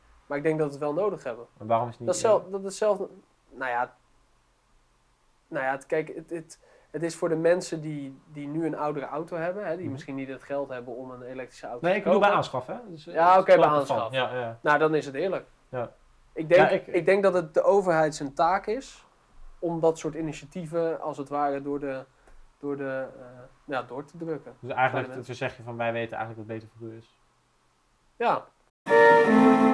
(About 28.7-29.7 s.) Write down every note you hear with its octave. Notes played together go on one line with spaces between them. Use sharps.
A#4 D5
A3 C4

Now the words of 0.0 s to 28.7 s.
maar ik denk dat we het wel nodig hebben. En waarom is het niet... Dat is, zelf, dat is hetzelfde. Nou ja, nou ja het, kijk, het, het, het is voor de mensen die, die nu een oudere auto hebben, hè, die Mhm. misschien niet het geld hebben om een elektrische auto Nee, te ik bedoel kopen. bij aanschaf, hè? Dus, eh, Ja, oké, bij kopen van. aanschaf. Ja, ja. Nou, dan is het eerlijk. Ja. Ik, denk, ik, denk dat het de overheid zijn taak is om dat soort initiatieven, als het ware, door, de, door, de, eh, ja, door te drukken. Dus eigenlijk dan zeg je van, wij weten eigenlijk wat beter voor u is. Ja,